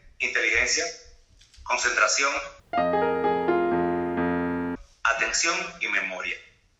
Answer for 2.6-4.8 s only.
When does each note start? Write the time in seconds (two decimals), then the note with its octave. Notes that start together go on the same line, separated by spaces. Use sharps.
2.73 F5
2.77 F2 D#5
2.93 G#4
3.02 A#4
3.24 F2 G#4
3.48 F4
3.71 F2
4.17 F2